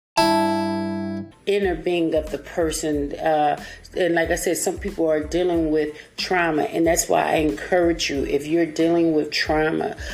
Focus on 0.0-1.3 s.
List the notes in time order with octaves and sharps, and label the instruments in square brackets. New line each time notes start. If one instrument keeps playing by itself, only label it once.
[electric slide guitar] G2 A5 [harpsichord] E4